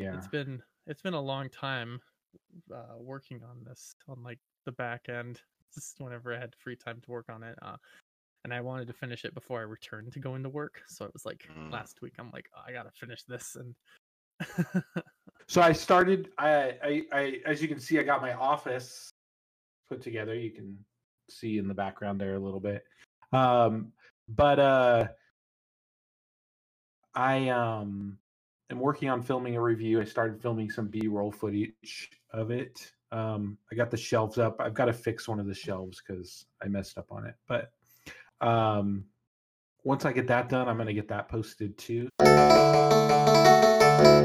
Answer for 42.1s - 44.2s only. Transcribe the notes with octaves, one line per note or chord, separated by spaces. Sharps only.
D2
A4
D3
E4
D3
D3
A3
D3
A3
E4
A3 F#4
A3
D3 A4
D2
E4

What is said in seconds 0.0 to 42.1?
Yeah. it's been it's been a long time uh, working on this on like the back end just whenever i had free time to work on it uh, and i wanted to finish it before i returned to going to work so it was like Mm. last week i'm like "Oh, i gotta finish this and So I started. I, I, I, as you can see, I got my office put together. You can see in the background there a little bit. Um, but uh, I um am working on filming a review. I started filming some B-roll footage of it. Um, I got the shelves up. I've got to fix one of the shelves because I messed up on it. But um, once I get that done, I'm going to get that posted too.